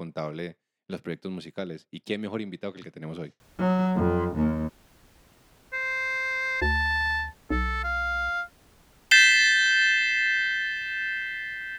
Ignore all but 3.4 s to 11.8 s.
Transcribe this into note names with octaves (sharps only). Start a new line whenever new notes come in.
F#3
F2
D#2
C5
D2 A5
B1 A4
F5
G6 A6 B6 C7 E7 G7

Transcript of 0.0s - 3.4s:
contable, los proyectos musicales. Y qué mejor invitado que el que tenemos hoy.